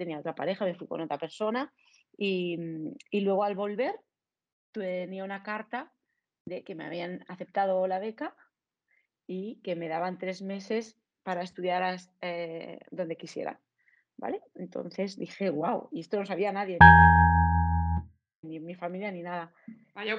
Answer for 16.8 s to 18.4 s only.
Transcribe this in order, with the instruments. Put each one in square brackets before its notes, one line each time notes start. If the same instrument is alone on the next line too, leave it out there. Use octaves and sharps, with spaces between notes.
[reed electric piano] E2 G#5 A#5 G6 G#6